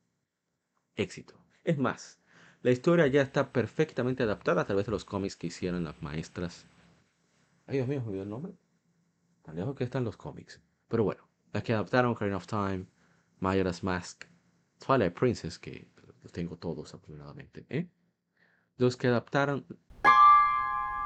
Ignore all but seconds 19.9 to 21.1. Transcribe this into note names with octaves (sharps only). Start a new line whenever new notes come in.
G#5 C6 D6